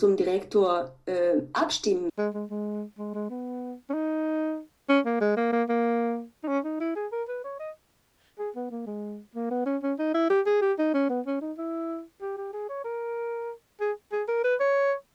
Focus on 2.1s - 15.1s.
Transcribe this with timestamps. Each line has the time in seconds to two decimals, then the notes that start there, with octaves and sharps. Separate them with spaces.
2.18 G#3
2.34 G#3
2.50 G#3
2.98 G#3
3.14 G#3
3.30 B3
3.90 C#4
3.94 D#4
4.89 C#4
5.05 A#3
5.21 G#3
5.37 A#3
5.52 A#3
5.69 A#3
6.43 D#4
6.48 C#4
6.65 D#4
6.80 E4
6.96 G#4
7.12 A#4
7.28 B4
7.44 C#5
7.59 D#5
8.39 G#4
8.56 B3
8.71 A#3
8.86 G#3
9.35 A#3
9.51 B3
9.66 C#4
9.83 C#4
9.99 D#4
10.14 E4
10.30 G4
10.46 G#4
10.61 G4
10.78 D#4
10.94 C#4
11.09 B3
11.26 C#4
11.41 D#4
11.58 E4
12.21 G4
12.37 G4
12.53 G#4
12.69 C#5
12.84 A#4
13.81 G#4
14.12 G#4
14.28 A#4
14.44 B4
14.60 C#5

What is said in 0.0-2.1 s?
zum Direktor äh, abstimmen